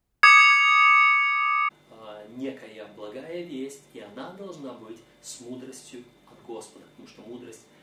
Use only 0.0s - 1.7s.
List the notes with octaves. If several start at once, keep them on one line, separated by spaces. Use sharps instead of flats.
D6 D#6 G#6 C#7